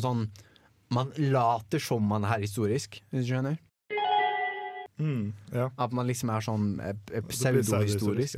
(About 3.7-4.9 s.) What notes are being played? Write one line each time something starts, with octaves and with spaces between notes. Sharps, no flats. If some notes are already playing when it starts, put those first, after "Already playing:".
G#4
G#5
F#5
G#5
G4